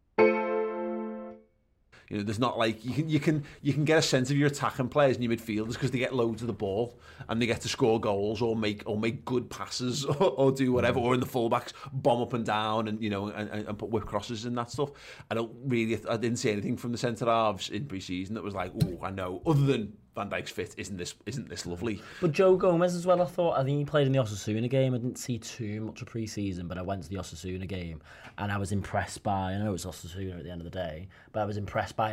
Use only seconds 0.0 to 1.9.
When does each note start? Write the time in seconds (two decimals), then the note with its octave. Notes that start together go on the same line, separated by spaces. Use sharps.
0.18 A3 F4 A4 C5 C#7 D#7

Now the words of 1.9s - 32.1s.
You know, there's not like you can you can you can get a sense of your attacking players and your midfielders because they get loads of the ball and they get to score goals or make or make good passes or, or do whatever or in the fullbacks bomb up and down and you know and, and put whip crosses and that stuff. I don't really I didn't see anything from the centre halves in pre-season that was like oh I know other than Van Dijk's fit isn't this isn't this lovely. But Joe Gomez as well, I thought. I think he played in the Osasuna game. I didn't see too much of pre-season, but I went to the Osasuna game and I was impressed by. I know it's Osasuna at the end of the day, but I was impressed by